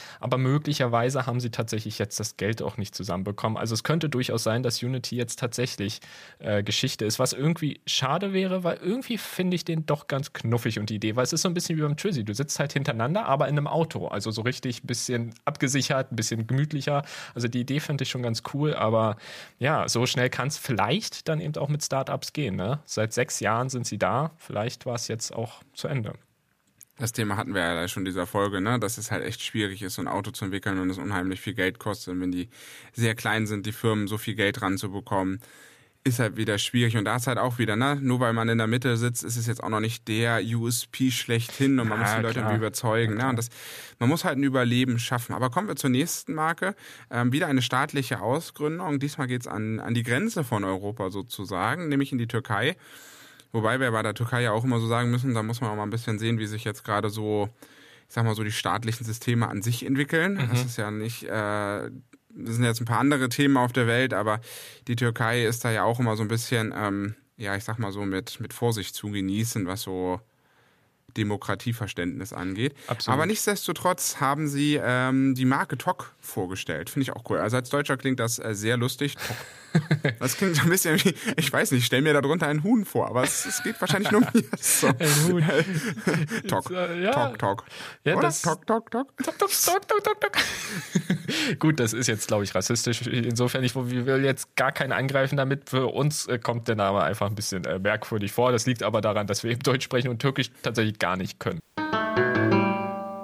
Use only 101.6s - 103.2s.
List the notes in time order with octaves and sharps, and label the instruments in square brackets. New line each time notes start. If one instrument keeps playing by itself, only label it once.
[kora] D#4
A3
B2
A2
G3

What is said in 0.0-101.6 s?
aber möglicherweise haben sie tatsächlich jetzt das Geld auch nicht zusammenbekommen. Also es könnte durchaus sein, dass Unity jetzt tatsächlich äh, Geschichte ist, was irgendwie schade wäre, weil irgendwie finde ich den doch ganz knuffig und die Idee, weil es ist so ein bisschen wie beim Trizzy. Du sitzt halt hintereinander, aber in einem Auto. Also so richtig ein bisschen abgesichert, ein bisschen gemütlicher. Also die Idee finde ich schon ganz cool, aber ja, so schnell kann es vielleicht dann eben auch mit Startups gehen. Ne? Seit sechs Jahren sind sie da. Vielleicht war es jetzt auch zu Ende. Das Thema hatten wir ja schon in dieser Folge, ne? dass es halt echt schwierig ist, so ein Auto zu entwickeln und es unheimlich viel Geld kostet. Und wenn die sehr klein sind, die Firmen so viel Geld ranzubekommen, ist halt wieder schwierig. Und da ist halt auch wieder, ne, nur weil man in der Mitte sitzt, ist es jetzt auch noch nicht der USP schlechthin und man ja, muss die Leute klar. überzeugen. Ja, ne? Und das, man muss halt ein Überleben schaffen. Aber kommen wir zur nächsten Marke. Ähm, wieder eine staatliche Ausgründung. Diesmal geht's an, an die Grenze von Europa sozusagen, nämlich in die Türkei. Wobei wir bei der Türkei ja auch immer so sagen müssen, da muss man auch mal ein bisschen sehen, wie sich jetzt gerade so, ich sag mal so, die staatlichen Systeme an sich entwickeln. Mhm. Das ist ja nicht äh, das sind jetzt ein paar andere Themen auf der Welt, aber die Türkei ist da ja auch immer so ein bisschen, ähm, ja, ich sag mal so mit, mit Vorsicht zu genießen, was so Demokratieverständnis angeht. Absolut. Aber nichtsdestotrotz haben sie ähm, die Marke TOC vorgestellt. Finde ich auch cool. Also als Deutscher klingt das äh, sehr lustig. TOC. Das klingt ein bisschen wie, ich weiß nicht, ich stell mir darunter einen Huhn vor, aber es, es geht wahrscheinlich nur mir so. Ein Huhn. Talk, ja. talk, talk. Ja, Oder? Das, talk, talk, talk. Talk, talk, talk, talk, talk, talk. Gut, das ist jetzt, glaube ich, rassistisch. Insofern, ich will jetzt gar keinen angreifen damit. Für uns äh, kommt der Name einfach ein bisschen äh, merkwürdig vor. Das liegt aber daran, dass wir eben Deutsch sprechen und Türkisch tatsächlich gar nicht können,